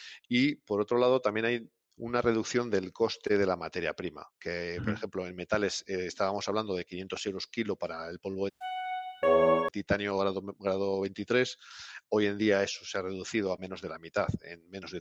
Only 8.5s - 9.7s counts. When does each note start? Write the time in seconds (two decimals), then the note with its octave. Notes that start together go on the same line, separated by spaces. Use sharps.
8.61 F#5
9.23 E2 C#5 C#6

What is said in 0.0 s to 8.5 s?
Y por otro lado, también hay una reducción del coste de la materia prima, que por ejemplo en metales eh, estábamos hablando de 500 euros kilo para el polvo de